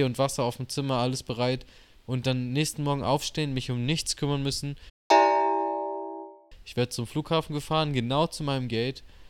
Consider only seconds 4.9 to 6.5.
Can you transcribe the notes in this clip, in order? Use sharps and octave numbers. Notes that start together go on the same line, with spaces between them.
E4 G4 D5 E5 G#5 A#5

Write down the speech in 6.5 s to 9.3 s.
Ich werde zum Flughafen gefahren, genau zu meinem Gate.